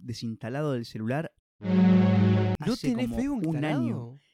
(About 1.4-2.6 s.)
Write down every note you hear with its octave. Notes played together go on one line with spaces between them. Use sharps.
G#2 F#3